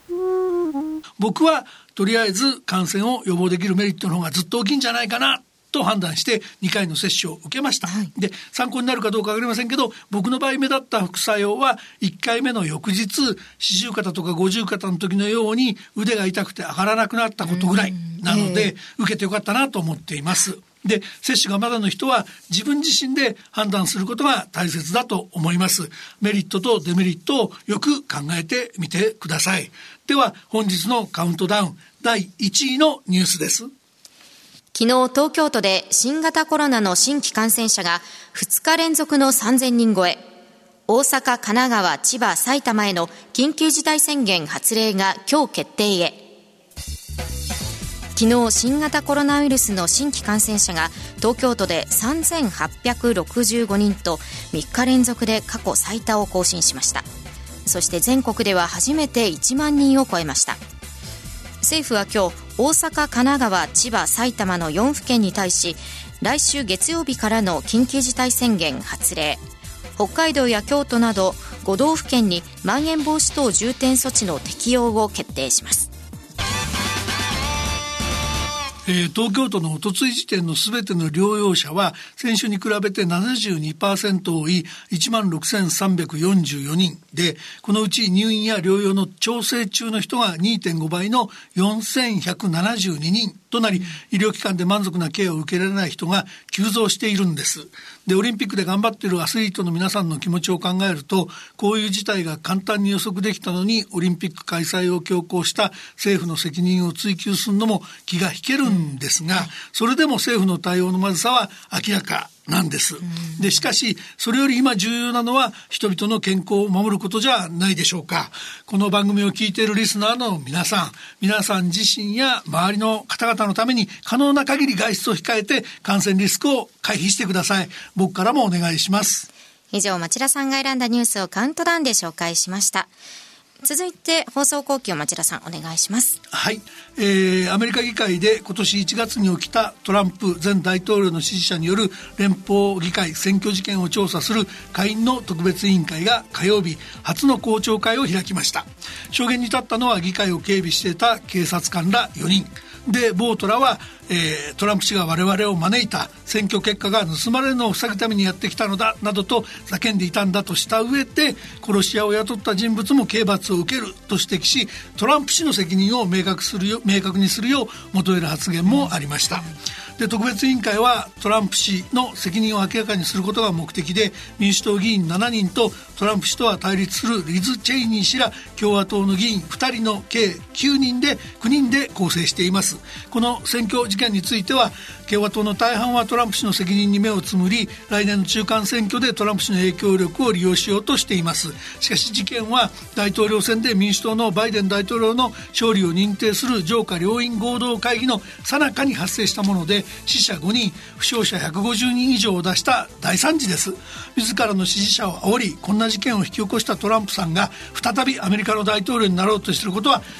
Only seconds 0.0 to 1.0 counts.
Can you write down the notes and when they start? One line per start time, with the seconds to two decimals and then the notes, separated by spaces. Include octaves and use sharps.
0.09 F4
0.18 F#4
0.50 F4
0.65 D#4
0.73 C#4
0.81 D#4